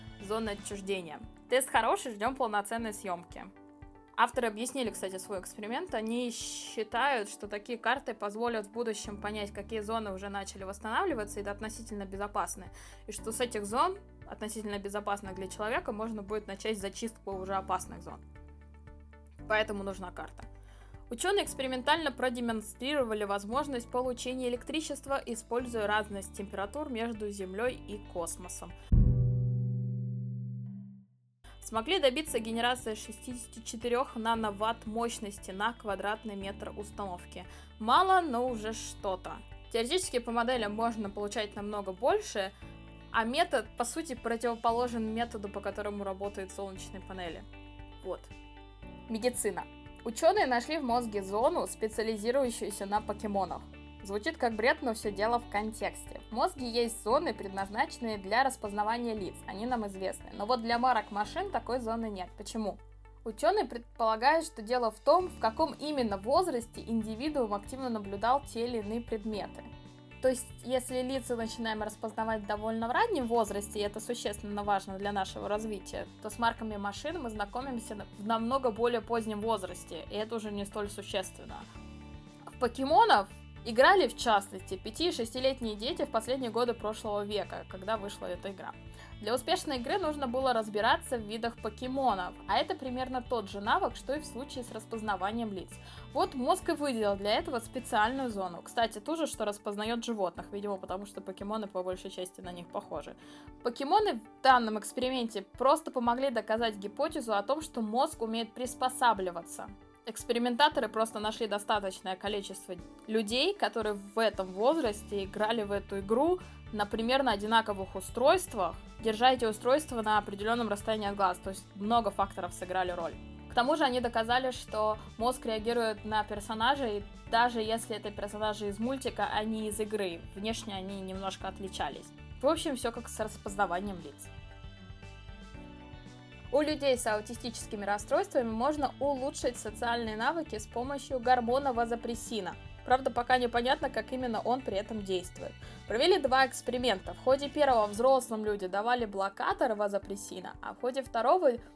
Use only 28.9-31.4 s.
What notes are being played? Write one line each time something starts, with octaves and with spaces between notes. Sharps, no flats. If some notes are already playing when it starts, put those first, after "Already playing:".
B2 G3